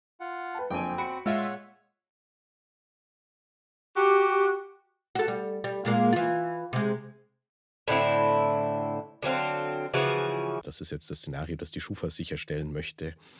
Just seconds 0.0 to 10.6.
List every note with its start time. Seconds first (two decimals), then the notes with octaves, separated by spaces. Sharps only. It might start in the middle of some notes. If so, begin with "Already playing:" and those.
0.20 F4 F#5
0.55 B4 G5 A5
0.70 F#1 F2 D3 C4 G5 G#5
0.98 F#4 B5 C#7 D7
1.26 A#2 G#3 F4 C#5 E5 F#5 E6
3.96 F#4 G4
5.15 F#4 A4
5.28 G3
5.64 G3
5.85 A#2 G#3 A#3
6.12 E3 F4
6.73 C3 G#3
7.88 A2 D3 C4 E4
9.23 D3 F#3 C4 F5
9.94 C#3 E3 F3 F#4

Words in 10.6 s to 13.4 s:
Das ist jetzt das Szenario, das die Schufa sicherstellen möchte,